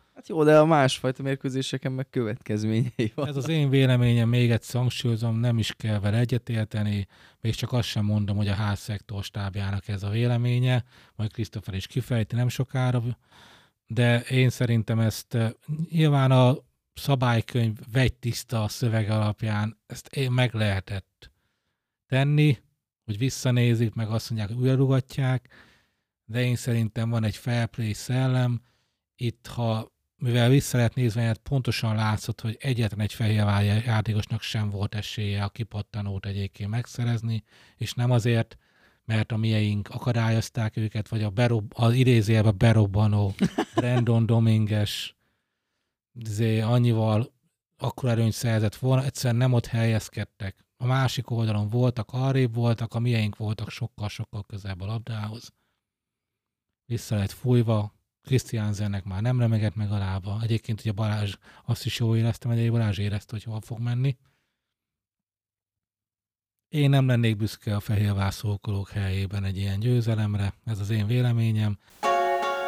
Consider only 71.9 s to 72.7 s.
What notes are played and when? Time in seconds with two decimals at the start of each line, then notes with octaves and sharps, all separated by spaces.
72.03 F#4 C#5 F5 G#5
72.42 F#4 C#5 F5 G#5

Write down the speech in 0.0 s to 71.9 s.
Hát jó, de a másfajta mérkőzéseken meg következményei van. Ez az én véleményem, még egyszer hangsúlyozom, nem is kell vele egyetérteni, még csak azt sem mondom, hogy a házszektor stábjának ez a véleménye, majd Krisztofer is kifejti nem sokára, de én szerintem ezt eh, nyilván a szabálykönyv vegy tiszta a szöveg alapján, ezt én meg lehetett tenni, hogy visszanézik, meg azt mondják, hogy újra de én szerintem van egy fair play szellem, itt ha mivel vissza lehet nézni, mert pontosan látszott, hogy egyetlen egy fehérvár játékosnak sem volt esélye a kipattanót egyébként megszerezni, és nem azért, mert a mieink akadályozták őket, vagy a berob, az idézőjelbe berobbanó Brandon Dominges izé, annyival akkor erőnyt szerzett volna, egyszerűen nem ott helyezkedtek. A másik oldalon voltak, arrébb voltak, a mieink voltak sokkal-sokkal közelebb a labdához. Vissza lett fújva, Christiansennek már nem remegett meg a lába. Egyébként ugye Balázs azt is jól éreztem, hogy Balázs érezte, hogy hol fog menni. Én nem lennék büszke a fehérvár szókolók helyében egy ilyen győzelemre, ez az én véleményem,